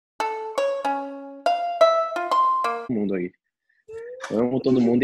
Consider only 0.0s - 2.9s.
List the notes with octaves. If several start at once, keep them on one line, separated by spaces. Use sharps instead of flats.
A4
C#5
C#4
F5
E5
F4
C6
A#3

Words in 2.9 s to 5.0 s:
mundo aí. Amo todo mundo